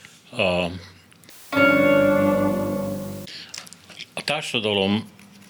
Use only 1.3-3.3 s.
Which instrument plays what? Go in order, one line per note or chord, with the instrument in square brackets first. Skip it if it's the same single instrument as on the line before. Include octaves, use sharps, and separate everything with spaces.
[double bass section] G1 G2 F3 [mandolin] C#4 C#5 [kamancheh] D4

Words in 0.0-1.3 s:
a,